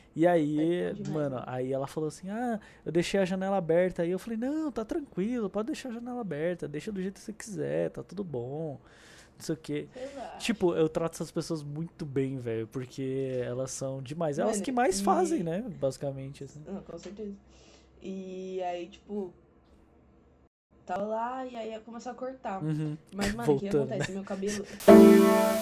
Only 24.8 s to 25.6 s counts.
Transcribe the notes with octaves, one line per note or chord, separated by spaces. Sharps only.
G3 A3 E4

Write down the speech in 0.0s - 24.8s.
E aí, É mano, né? aí ela falou assim: Ah, eu deixei a janela aberta. Aí eu falei: Não, tá tranquilo, pode deixar a janela aberta, deixa do jeito que você quiser, tá tudo bom. Não sei o quê. Tipo, eu trato essas pessoas muito bem, velho, porque elas são demais. Elas que mais e- fazem, né? Basicamente, assim. Não, com certeza. E aí, tipo, tava lá e aí ia começar a cortar. Uhum. Mas, mano, o que acontece? Meu cabelo.